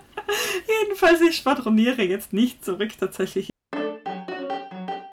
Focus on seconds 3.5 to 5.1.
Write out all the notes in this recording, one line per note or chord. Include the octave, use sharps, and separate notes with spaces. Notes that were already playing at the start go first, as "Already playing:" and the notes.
A3 D4 A4
F#3 G4
F#4
C#4
G4
F#3
G4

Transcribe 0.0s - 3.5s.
Jedenfalls, ich schwadroniere jetzt nicht zurück tatsächlich.